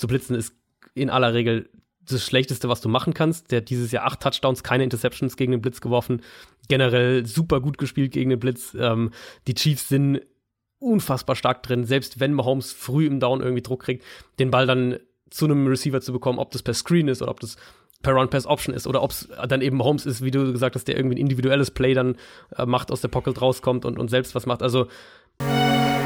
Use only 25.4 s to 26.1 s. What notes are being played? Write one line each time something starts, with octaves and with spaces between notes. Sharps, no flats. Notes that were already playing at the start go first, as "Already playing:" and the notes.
Already playing: C#3 A#3
F#5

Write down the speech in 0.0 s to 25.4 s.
zu blitzen ist in aller Regel das Schlechteste, was du machen kannst. Der hat dieses Jahr acht Touchdowns, keine Interceptions gegen den Blitz geworfen. Generell super gut gespielt gegen den Blitz. Ähm, die Chiefs sind unfassbar stark drin, selbst wenn Mahomes früh im Down irgendwie Druck kriegt, den Ball dann zu einem Receiver zu bekommen, ob das per Screen ist oder ob das per Run-Pass-Option ist oder ob es dann eben Holmes ist, wie du gesagt hast, der irgendwie ein individuelles Play dann äh, macht, aus der Pocket rauskommt und, und selbst was macht. Also